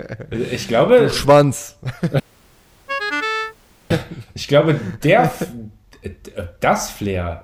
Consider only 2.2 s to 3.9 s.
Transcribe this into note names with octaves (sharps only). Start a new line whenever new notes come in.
C#5
G#4
D4
A4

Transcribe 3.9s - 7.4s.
Ich glaube, der. Das Flair.